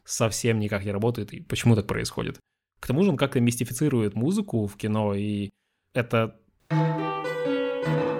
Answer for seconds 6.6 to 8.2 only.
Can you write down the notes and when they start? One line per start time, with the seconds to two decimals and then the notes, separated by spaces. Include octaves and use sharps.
6.70 D#3
6.98 G4
7.24 B4
7.45 C#4
7.82 D#2 B4
7.98 A2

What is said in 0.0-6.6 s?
Совсем никак не работают, и почему так происходит. К тому же он как-то мистифицирует музыку в кино, и это